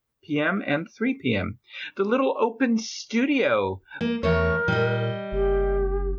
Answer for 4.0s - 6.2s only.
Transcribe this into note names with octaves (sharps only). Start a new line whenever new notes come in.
A#3
E2 E3 A3 A#4 C#5
A#2 G3 D#5
F#1 G4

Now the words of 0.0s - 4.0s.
p.m., and 3 p.m. The little open studio